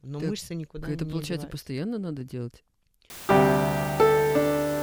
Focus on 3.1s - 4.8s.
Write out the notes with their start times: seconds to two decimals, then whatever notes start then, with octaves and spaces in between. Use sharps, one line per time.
3.29 D2 C3 G3 G4
4.00 A4
4.35 D4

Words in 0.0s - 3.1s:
Но Так мышцы никуда Это, не получается, деваются. постоянно надо делать?